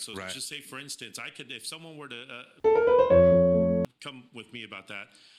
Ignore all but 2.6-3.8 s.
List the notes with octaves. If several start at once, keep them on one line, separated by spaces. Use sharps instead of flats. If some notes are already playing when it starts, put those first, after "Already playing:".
A4
A#4
B4
C5
F2 C#5
F2
A3